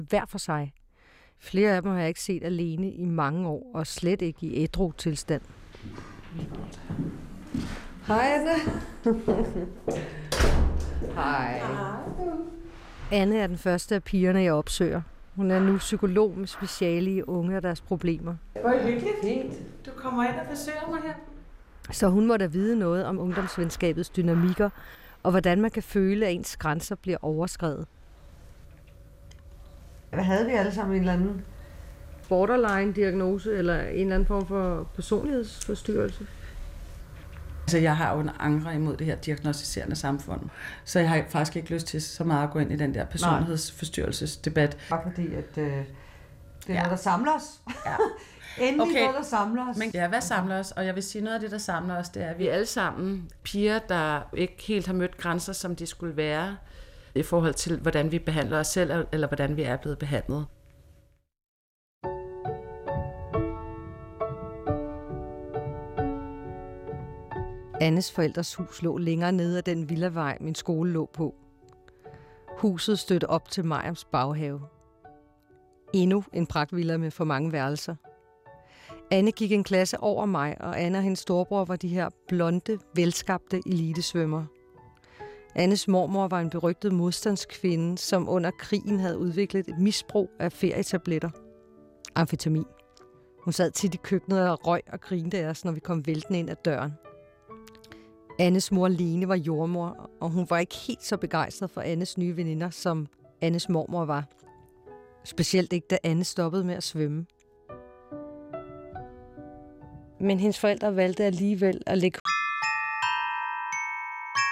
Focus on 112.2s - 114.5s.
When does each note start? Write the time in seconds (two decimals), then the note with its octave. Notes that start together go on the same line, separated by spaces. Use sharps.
112.25 D6 E6 A6 C7 D#7
112.62 A5 A#6 D#7 E7
113.02 A#5 B5 G6 E7 G7
113.73 C#7
114.35 C#6 G#6 A#6 D7 E7